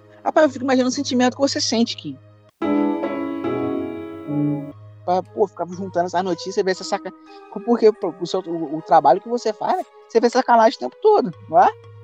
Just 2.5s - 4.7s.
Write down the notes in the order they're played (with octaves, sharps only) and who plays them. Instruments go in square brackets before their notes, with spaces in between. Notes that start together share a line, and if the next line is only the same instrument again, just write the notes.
[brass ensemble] G#3 B3 D4 [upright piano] E4 G#4
[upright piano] C#4 E4
[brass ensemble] B2 G#3 C#4 F#4 [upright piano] E4 G#4
[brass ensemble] D3 G#3 C#4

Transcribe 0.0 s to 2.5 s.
Rapaz, eu fico imaginando o sentimento que você sente, Kim.